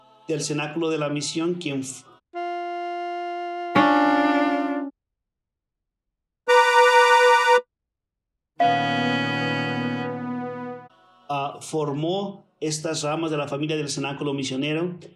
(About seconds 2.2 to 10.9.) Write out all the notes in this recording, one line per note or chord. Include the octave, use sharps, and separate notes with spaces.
F4
C#4 D4
B4 A#5 D6
A#2 D#3 B3 C#4 F5